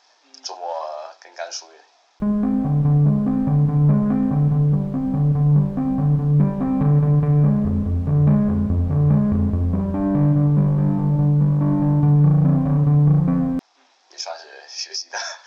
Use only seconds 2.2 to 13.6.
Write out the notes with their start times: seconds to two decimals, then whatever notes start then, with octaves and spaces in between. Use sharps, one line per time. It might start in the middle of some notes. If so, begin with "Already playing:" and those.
2.22 G#3
2.43 C4
2.64 D3
2.85 D3
3.06 G#3
3.26 C4
3.47 D3
3.68 D3
3.89 G#3
4.10 C4
4.31 D3
4.51 D3
4.72 G3
4.94 C4
5.14 D3
5.35 D3
5.56 G3
5.77 C4
5.98 D3
6.19 D3
6.40 G3
6.60 C4
6.81 D3
7.02 D3
7.23 D3
7.44 G#3
7.65 F2
7.86 F2
8.07 D3
8.27 G#3
8.48 F2
8.69 F2
8.90 D3
9.10 G#3
9.31 F2
9.53 F2
9.73 G3
9.94 D4
10.15 D3
10.36 D3
10.57 G3
10.78 D4
10.98 D3
11.19 D3
11.40 G3
11.61 D4
11.81 D3
12.03 D3
12.24 F3
12.45 C4
12.65 D3
12.86 D3
13.07 F3
13.28 C4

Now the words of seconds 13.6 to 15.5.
也算是学习的、